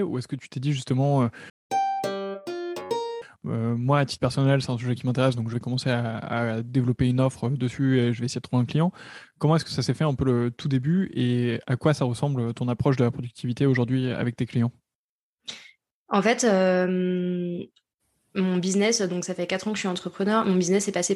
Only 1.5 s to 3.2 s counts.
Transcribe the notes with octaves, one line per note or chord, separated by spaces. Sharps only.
G5
G3
F4
F#2
A#4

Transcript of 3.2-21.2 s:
moi à titre personnel, c'est un sujet qui m'intéresse, donc je vais commencer à, développer une offre dessus et je vais essayer de trouver un client. Comment est-ce que ça s'est fait un peu le tout début et à quoi ça ressemble ton approche de la productivité aujourd'hui avec tes clients? En fait, mon business, donc ça fait quatre ans que je suis entrepreneur, mon business est passé